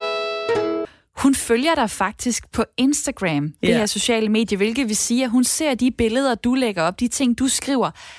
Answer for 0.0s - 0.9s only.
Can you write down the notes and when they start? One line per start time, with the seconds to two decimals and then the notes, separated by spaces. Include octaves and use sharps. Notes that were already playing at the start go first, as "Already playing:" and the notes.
Already playing: G#4 B4 E5
0.49 A#4
0.55 E4 G#4